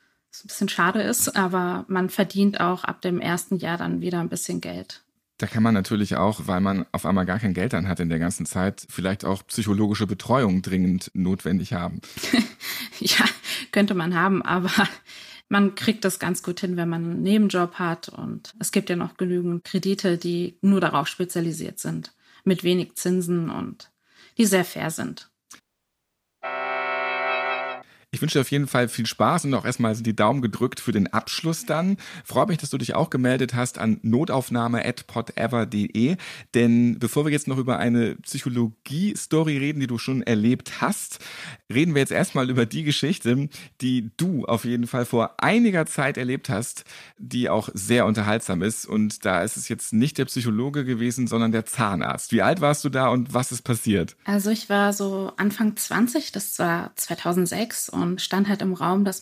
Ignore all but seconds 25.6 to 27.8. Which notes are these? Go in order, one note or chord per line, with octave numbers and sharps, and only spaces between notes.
C3 G3 F#4 E5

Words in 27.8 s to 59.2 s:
Ich wünsche dir auf jeden Fall viel Spaß und auch erstmal die Daumen gedrückt für den Abschluss dann. Freue mich, dass du dich auch gemeldet hast an notaufnahme.podever.de. Denn bevor wir jetzt noch über eine Psychologie-Story reden, die du schon erlebt hast, reden wir jetzt erstmal über die Geschichte, die du auf jeden Fall vor einiger Zeit erlebt hast, die auch sehr unterhaltsam ist. Und da ist es jetzt nicht der Psychologe gewesen, sondern der Zahnarzt. Wie alt warst du da und was ist passiert? Also ich war so Anfang 20, das war 2006 und stand halt im Raum, dass